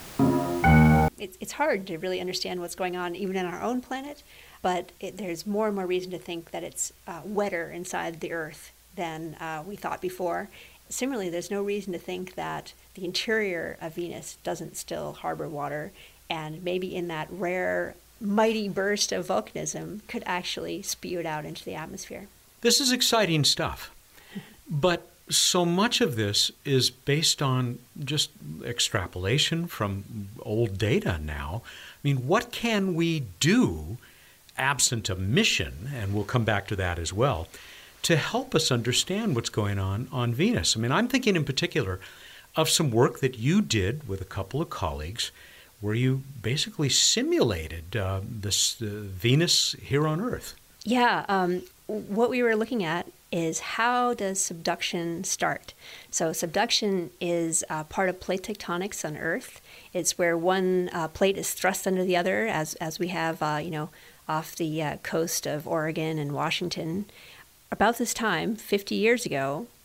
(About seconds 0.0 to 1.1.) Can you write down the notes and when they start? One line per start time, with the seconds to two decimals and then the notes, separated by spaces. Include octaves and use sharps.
0.19 F2 C#3
0.64 D#2 G5 F#6 C#7